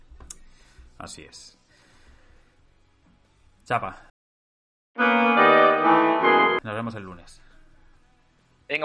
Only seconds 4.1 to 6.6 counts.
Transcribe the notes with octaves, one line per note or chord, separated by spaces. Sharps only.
A#3 B3 C#4
D#3 B3 G4 D5 D#5
E3 A3
F#2 B2 A#3 B3 G#4 C6